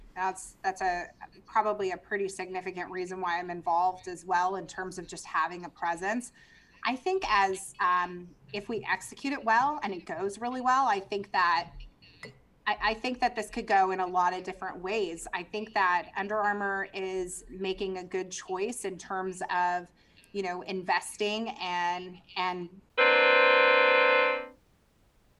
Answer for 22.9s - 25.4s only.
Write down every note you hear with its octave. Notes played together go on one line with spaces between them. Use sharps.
A#3 C4 D4 B4 C5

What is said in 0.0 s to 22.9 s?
that's that's a probably a pretty significant reason why I'm involved as well in terms of just having a presence. I think as um, if we execute it well and it goes really well, I think that I, I think that this could go in a lot of different ways. I think that Under Armour is making a good choice in terms of, you know, investing and and